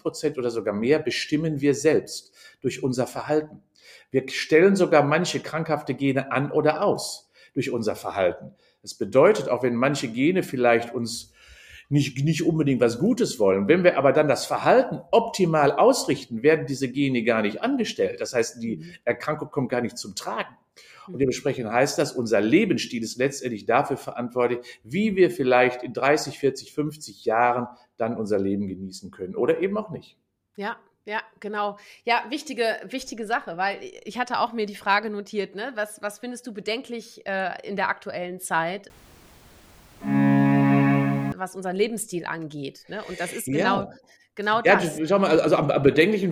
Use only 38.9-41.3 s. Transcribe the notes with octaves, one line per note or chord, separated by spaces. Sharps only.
C#3 G#3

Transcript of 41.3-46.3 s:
was unseren Lebensstil angeht? Ne? Und das ist genau, ja. Genau ja, das. schau mal, also am, am bedenklichen